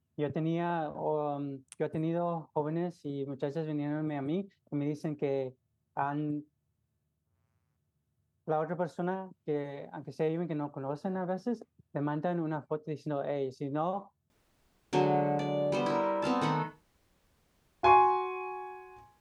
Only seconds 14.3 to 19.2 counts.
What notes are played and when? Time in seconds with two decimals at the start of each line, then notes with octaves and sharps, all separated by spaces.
14.93 D3 F#3 G#3 C5
15.39 D5
15.72 G3 B3 C5
15.86 E4 A#4
16.22 B3 C4 F5 A5
16.41 D#3 A3 F#5 B5
17.83 F#4 G#5 C6 C#6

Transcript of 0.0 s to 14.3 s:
Yo tenía, um, yo he tenido jóvenes y muchachas viniéndome a mí y me dicen que han la otra persona que, aunque sea alguien que no conocen a veces, le mandan una foto diciendo, hey, si no